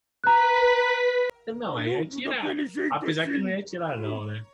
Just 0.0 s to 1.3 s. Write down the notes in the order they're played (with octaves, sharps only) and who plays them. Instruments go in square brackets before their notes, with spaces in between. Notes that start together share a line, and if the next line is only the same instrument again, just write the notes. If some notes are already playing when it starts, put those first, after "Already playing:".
[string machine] B4 B6 [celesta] A#5 F#6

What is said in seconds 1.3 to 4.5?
Não, aí ia Hulk tirar. Apesar que assim. não ia tirar, não, né?